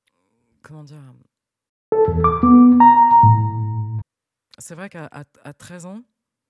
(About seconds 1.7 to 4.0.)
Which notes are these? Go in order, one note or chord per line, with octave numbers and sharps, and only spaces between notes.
A4
E2
D6
B3
A#5
A2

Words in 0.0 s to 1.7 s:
comment dire